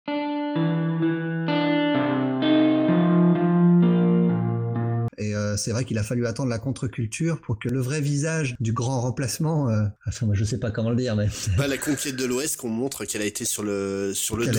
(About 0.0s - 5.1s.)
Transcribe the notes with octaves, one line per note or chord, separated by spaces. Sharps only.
D4
E3
E3
D4
C3
D#4
F3
F3
A#3
A#2
A#2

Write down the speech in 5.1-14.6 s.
Et euh, c'est vrai qu'il a fallu attendre la contre-culture pour que le vrai visage du grand remplacement, euh, enfin je sais pas comment le dire, mais bah, la conquête de l'Ouest qu'on montre qu'elle a été sur le sur le dos.